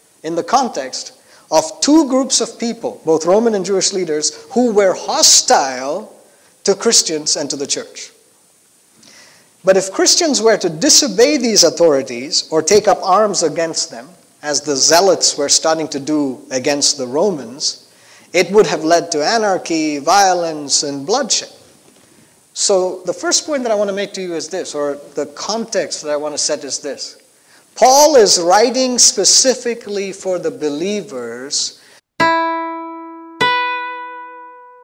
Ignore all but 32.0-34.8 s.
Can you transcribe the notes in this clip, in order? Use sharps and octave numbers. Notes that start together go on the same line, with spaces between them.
E4
B4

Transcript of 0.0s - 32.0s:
in the context of two groups of people, both Roman and Jewish leaders, who were hostile to Christians and to the church. But if Christians were to disobey these authorities or take up arms against them, as the Zealots were starting to do against the Romans, it would have led to anarchy, violence, and bloodshed. So, the first point that I want to make to you is this, or the context that I want to set is this. Paul is writing specifically for the believers